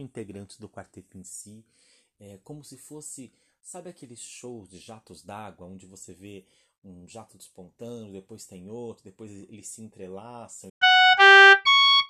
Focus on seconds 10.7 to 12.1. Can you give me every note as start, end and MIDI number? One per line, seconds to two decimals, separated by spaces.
10.82 11.13 78
11.18 11.52 67
11.66 11.99 85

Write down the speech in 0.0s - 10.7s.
integrantes do quarteto em si, é como se fosse, sabe aqueles shows de jatos d'água onde você vê um jato despontando, depois tem outro, depois eles se entrelaçam